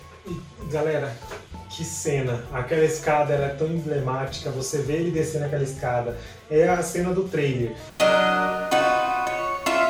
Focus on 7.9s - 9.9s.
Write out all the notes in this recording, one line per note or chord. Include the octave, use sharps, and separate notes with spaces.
F#3 D4 A#4 D#5
D#4 F4 F#4 B4
C#5
F4 E5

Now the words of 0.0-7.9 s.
E, galera, que cena! Aquela escada ela é tão emblemática, você vê ele descendo aquela escada. É a cena do trailer.